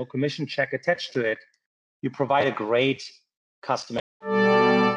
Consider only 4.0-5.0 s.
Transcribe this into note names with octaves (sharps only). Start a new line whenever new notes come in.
B2 G3 A4 D5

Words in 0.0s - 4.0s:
commission check attached to it you provide a great customer